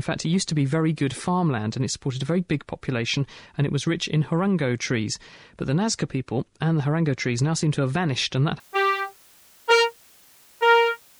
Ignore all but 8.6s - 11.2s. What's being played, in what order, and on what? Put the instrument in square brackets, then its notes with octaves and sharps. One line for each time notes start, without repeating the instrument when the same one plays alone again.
[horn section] G4
A#4
A#4